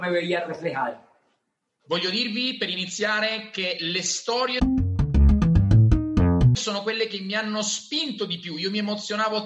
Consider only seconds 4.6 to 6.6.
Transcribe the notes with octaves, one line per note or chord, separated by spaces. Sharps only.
C4
F#2
D3
C#2
G#3
E3
G2
A2
D#4
F2
B2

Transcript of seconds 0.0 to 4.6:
me veía reflejado. Voglio dirvi per iniziare che le storie